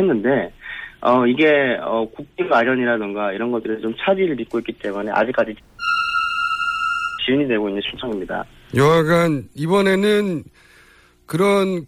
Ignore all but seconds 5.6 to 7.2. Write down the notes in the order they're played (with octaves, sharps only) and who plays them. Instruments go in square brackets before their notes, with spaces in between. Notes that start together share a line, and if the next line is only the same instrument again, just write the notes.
[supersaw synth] E6 F6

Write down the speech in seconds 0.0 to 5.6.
했는데 어 이게 어 국비 마련이라든가 이런 것들에 좀 차질을 빚고 있기 때문에 아직까지